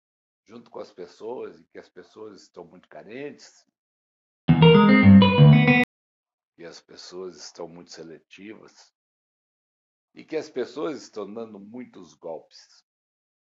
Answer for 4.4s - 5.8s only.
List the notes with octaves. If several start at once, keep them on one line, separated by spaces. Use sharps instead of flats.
E2
A#4
G#3
C4
G2
B4
D2
B3
B3